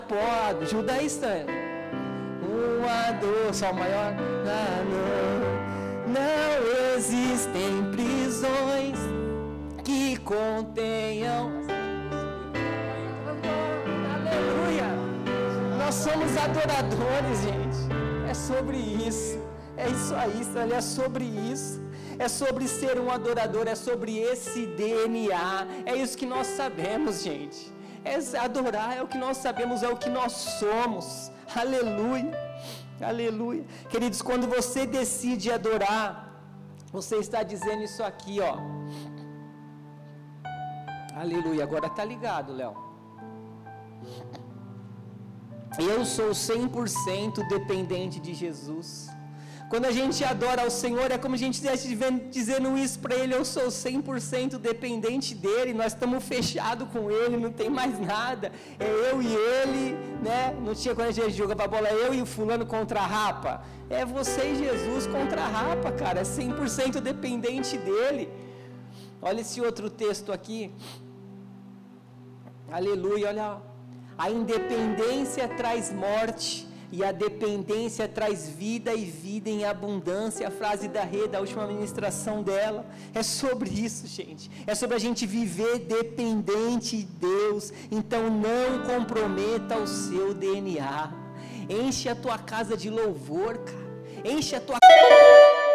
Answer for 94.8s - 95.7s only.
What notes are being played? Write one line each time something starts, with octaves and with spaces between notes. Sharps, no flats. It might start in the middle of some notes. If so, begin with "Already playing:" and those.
F#5
E5
D#5
B4
D5